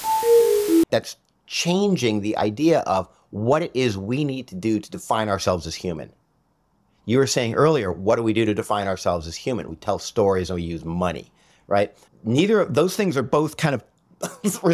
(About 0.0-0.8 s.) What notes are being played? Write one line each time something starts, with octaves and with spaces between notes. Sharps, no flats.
A5
A#4
G#4
E4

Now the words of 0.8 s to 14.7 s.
that's changing the idea of what it is we need to do to define ourselves as human. You were saying earlier, what do we do to define ourselves as human? We tell stories and we use money, right? Neither of those things are both kind of we're